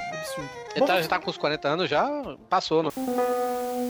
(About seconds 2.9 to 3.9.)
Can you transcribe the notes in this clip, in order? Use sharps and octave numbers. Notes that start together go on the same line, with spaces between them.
C4
B3
B3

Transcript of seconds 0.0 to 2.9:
Absurdo. Ele tá, já tá com os 40 anos, já passou, não?